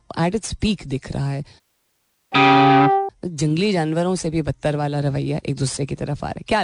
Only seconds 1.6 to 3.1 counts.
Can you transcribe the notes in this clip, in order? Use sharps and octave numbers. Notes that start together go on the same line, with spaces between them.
C#3 G4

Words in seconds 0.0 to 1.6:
at its peak दिख रहा है।